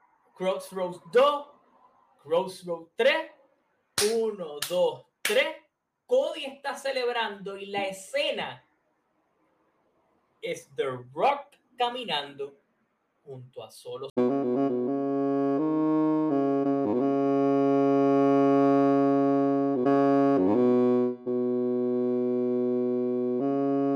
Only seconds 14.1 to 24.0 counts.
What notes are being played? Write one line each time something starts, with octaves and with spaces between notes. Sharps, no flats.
B2
C#3
B2
C#3
B2
C#3
D#3
C#3
C#3
G#2
B2
C#3
B2
C#3
F#2
G#2
B2
B2
C#3